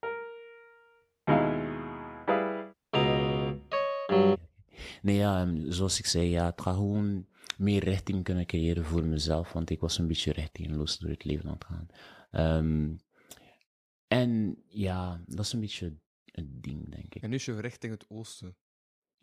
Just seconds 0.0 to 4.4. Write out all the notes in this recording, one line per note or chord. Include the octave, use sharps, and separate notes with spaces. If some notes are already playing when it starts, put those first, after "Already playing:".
A#4
D#2 B2 G#3 D#4 E4 F5
G3 E4 G#4 B4 F5 D#6
C#2 B2 D#5 A#5
C#5 D#5
G2 F#3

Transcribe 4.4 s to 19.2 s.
oké. Nee, ja, ehm, zoals ik zei, ja, het gaat gewoon meer richting kunnen creëren voor mezelf, want ik was een beetje richtingloos door het leven aan het gaan. Ehm, en ja, dat is een beetje het ding, denk ik. En nu is je richting het oosten.